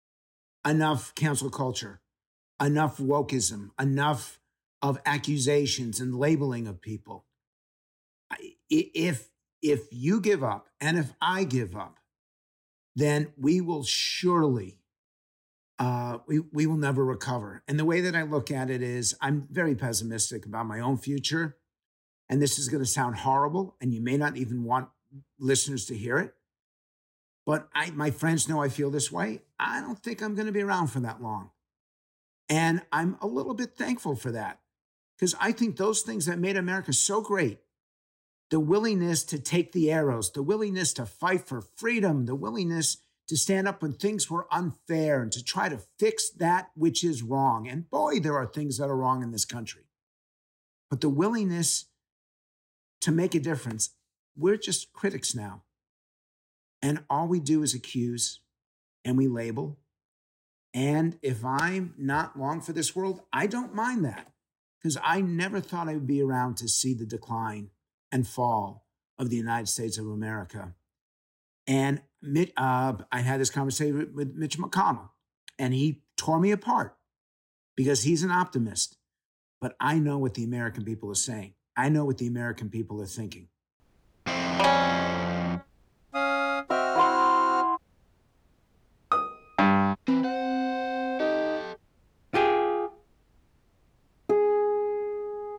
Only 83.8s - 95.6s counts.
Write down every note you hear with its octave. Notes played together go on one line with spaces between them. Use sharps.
F2 C4 E4
G3 C#4
C#4 F5 D#6
C4 F#4 D#5 E5 G5 F6
E4 F#5 C6
D#6
G2
E3 C4 B4
C5 F#5
D#4 G4 A4 D#5
F4 G4 G#4
G#4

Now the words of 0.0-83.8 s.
Enough cancel culture enough wokeism, enough of accusations and labeling of people. If if you give up and if I give up, then we will surely uh, we we will never recover. And the way that I look at it is, I'm very pessimistic about my own future. And this is going to sound horrible, and you may not even want listeners to hear it. But I, my friends know I feel this way. I don't think I'm going to be around for that long. And I'm a little bit thankful for that because I think those things that made America so great the willingness to take the arrows, the willingness to fight for freedom, the willingness to stand up when things were unfair and to try to fix that which is wrong. And boy, there are things that are wrong in this country. But the willingness to make a difference, we're just critics now. And all we do is accuse and we label. And if I'm not long for this world, I don't mind that because I never thought I would be around to see the decline and fall of the United States of America. And uh, I had this conversation with Mitch McConnell, and he tore me apart because he's an optimist. But I know what the American people are saying. I know what the American people are thinking.